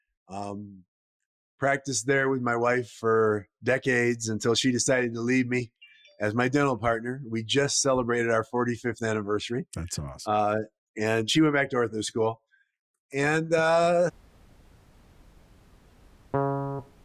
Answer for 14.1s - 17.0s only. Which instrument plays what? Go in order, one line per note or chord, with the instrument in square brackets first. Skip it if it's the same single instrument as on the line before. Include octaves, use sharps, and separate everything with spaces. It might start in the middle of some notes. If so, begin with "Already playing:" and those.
[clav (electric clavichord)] C#3